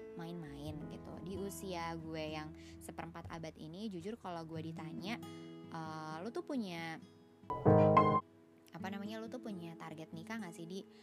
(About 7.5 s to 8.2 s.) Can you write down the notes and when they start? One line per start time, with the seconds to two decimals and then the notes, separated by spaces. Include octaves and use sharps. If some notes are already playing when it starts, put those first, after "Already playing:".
Already playing: B5
7.66 G#2 D#3
7.97 C6